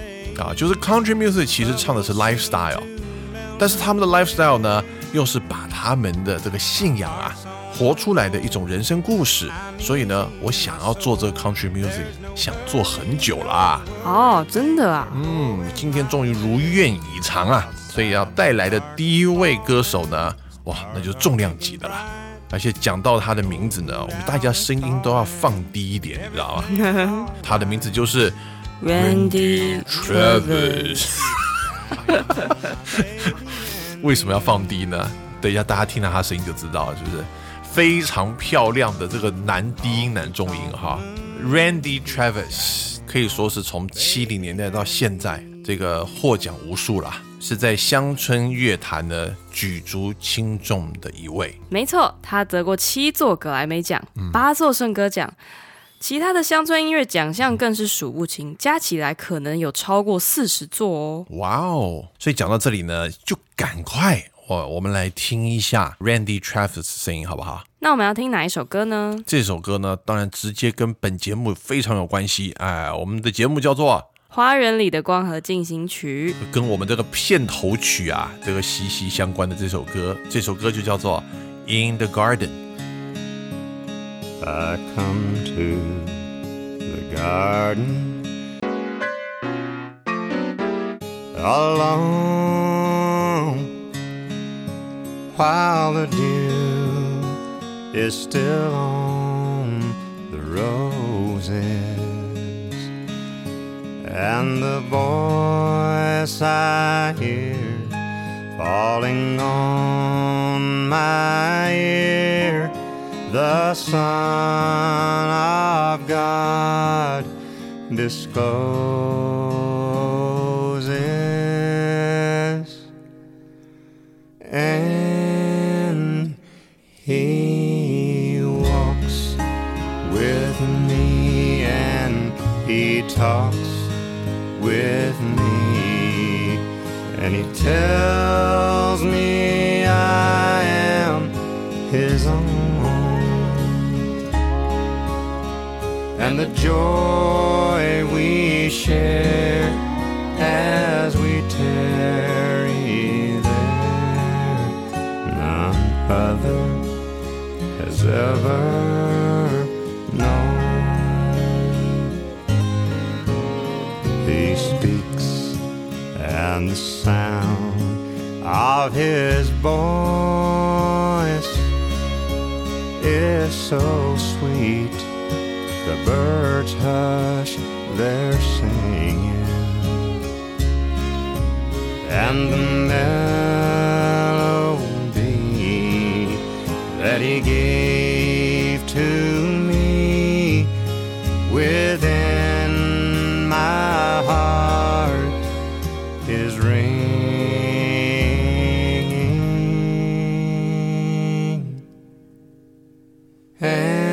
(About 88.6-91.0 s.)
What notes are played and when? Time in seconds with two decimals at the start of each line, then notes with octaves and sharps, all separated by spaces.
88.62 G#3 A#3 C#4 F#4 B4
89.01 C5 D5 C6 F#6 G#6 B6
89.42 B2 C#4 F4
90.06 F3 A3 C#6 D6 A#6 D#7
90.30 F#3 B3 C4 D4
90.59 G3 A#3 E4 G4 G#4 E5